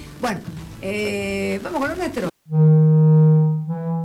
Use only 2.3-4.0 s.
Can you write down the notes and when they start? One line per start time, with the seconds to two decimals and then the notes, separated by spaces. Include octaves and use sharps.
2.48 D#3
3.66 E3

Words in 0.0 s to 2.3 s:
bueno, eh, vamos con lo nuestro.